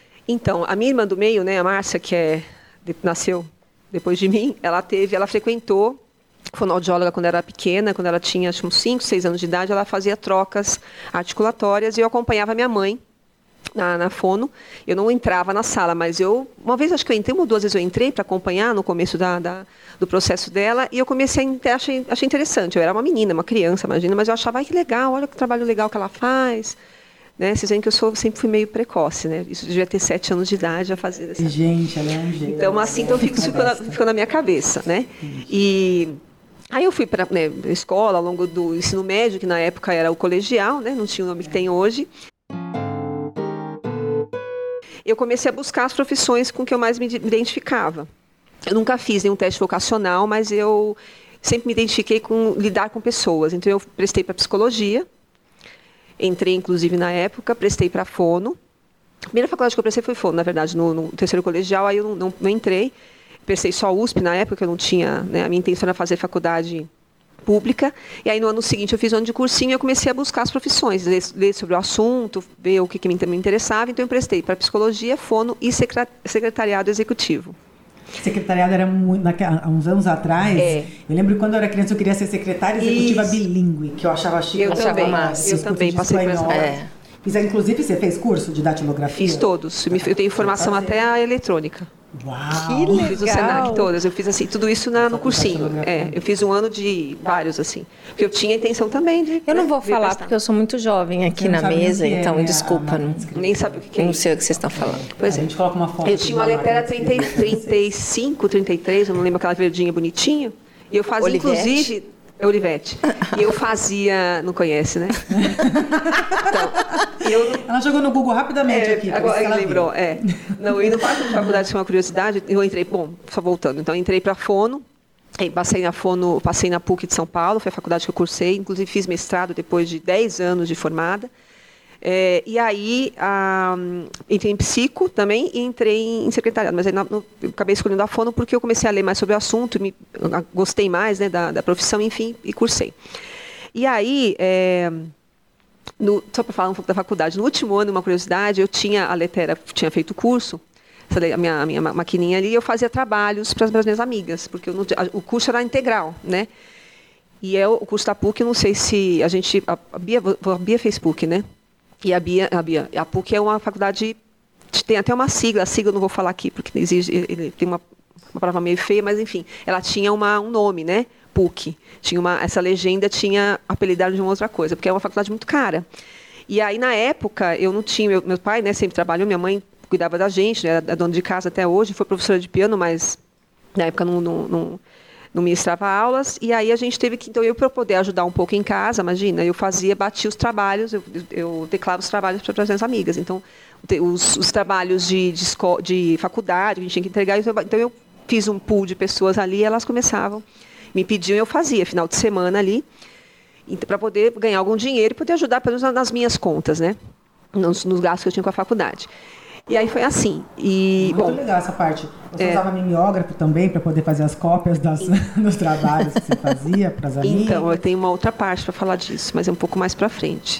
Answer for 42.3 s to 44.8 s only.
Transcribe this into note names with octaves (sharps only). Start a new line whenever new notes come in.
F3 C#4
G#2 D3 C4 F5 F#5
D#3 G#3 C#4 G4 A#4
A#2 D3 B3 A4
B4 C#5